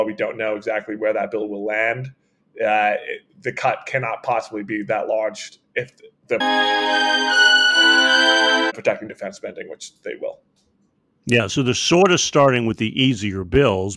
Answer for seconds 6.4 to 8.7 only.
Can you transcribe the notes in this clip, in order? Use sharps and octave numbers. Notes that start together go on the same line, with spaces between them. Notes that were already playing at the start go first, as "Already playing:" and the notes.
Already playing: C4 D#4 G#4 G#6
G6
F#6
C4 E4 A4 F#6
G6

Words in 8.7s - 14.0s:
protecting defense spending which they will yeah so they're sort of starting with the easier bills